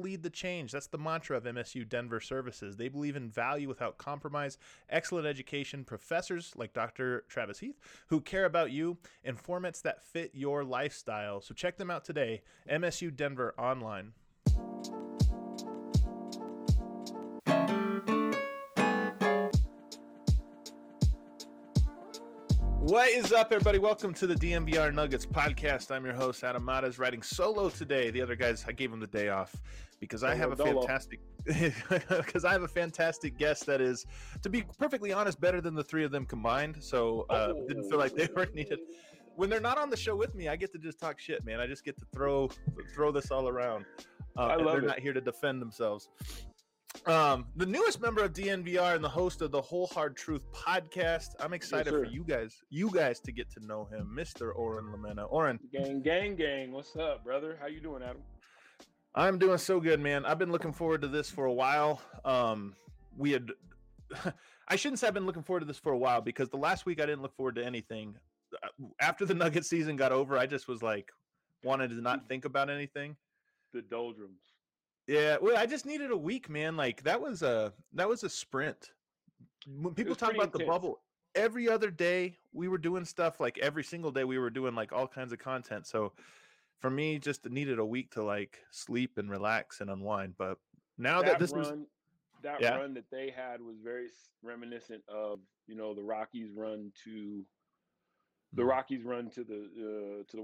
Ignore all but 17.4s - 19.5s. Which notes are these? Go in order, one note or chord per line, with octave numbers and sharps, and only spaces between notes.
D2 F3 C#4 C5 D#5 E5
G3 A3
A3 D4
C#5
G#2 G3 A3 B3 B4 G#5
G3 G#4 C#5 D5 F5